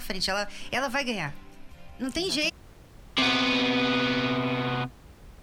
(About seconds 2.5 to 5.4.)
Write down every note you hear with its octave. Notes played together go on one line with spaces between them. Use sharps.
C3 B3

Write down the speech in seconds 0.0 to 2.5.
frente. Ela, ela vai ganhar. Não tem Exatamente.